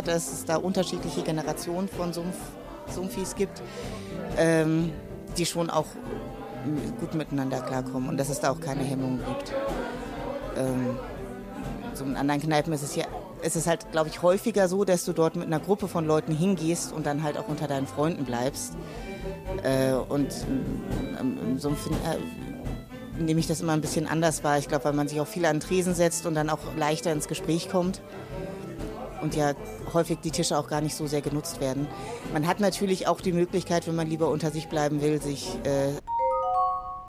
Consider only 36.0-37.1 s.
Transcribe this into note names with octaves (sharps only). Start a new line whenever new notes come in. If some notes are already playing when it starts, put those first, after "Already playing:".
A#5
C5
D#6
F#5
C#6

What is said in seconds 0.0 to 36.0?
dass es da unterschiedliche Generationen von Sumpf, Sumpfis gibt, ähm, die schon auch gut miteinander klarkommen und dass es da auch keine Hemmungen gibt. Ähm, so in anderen Kneipen ist es ja, ist es halt, glaube ich, häufiger so, dass du dort mit einer Gruppe von Leuten hingehst und dann halt auch unter deinen Freunden bleibst. Äh, und ähm, im Sumpf äh, nehme ich das immer ein bisschen anders wahr. Ich glaube, weil man sich auch viel an Tresen setzt und dann auch leichter ins Gespräch kommt. Und ja häufig die Tische auch gar nicht so sehr genutzt werden. Man hat natürlich auch die Möglichkeit, wenn man lieber unter sich bleiben will, sich äh,